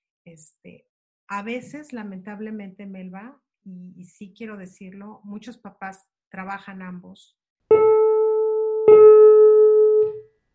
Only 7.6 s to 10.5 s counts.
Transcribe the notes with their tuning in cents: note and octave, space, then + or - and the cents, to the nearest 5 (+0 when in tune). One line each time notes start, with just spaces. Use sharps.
A4 -15
A4 -45